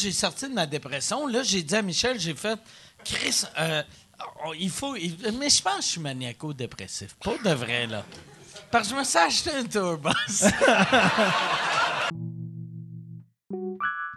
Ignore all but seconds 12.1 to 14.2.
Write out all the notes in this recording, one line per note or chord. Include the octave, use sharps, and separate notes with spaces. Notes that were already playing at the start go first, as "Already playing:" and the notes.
A#2 E3
G3 F#4
D6 E6 F#6 G#6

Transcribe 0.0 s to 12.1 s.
j'ai sorti de ma dépression, là, j'ai dit à Michel, j'ai fait, Chris, euh, oh, il faut, mais je pense que je suis maniaco-dépressif. Pas de vrai, là. Parce que je me suis acheté un tourbus.